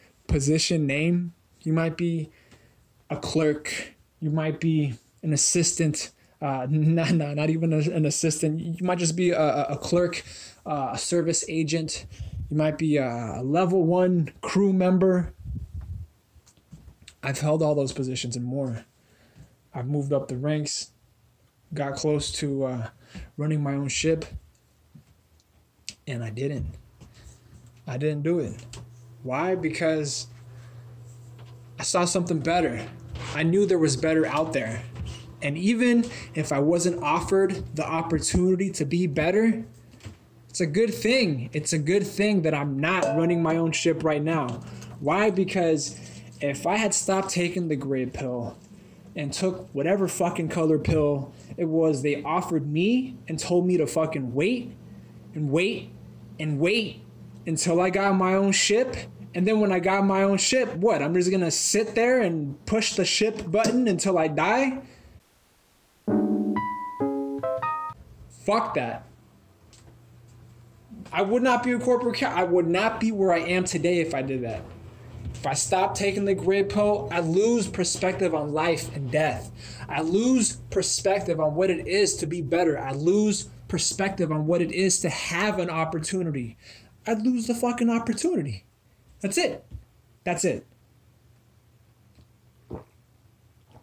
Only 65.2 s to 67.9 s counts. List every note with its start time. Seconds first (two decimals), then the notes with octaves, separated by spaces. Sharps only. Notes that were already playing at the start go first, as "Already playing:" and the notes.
66.08 G#3 A3 D4 D#4 F#4
66.56 B5
67.00 C#4 G#4
67.43 C5 E5
67.62 A#5 D#6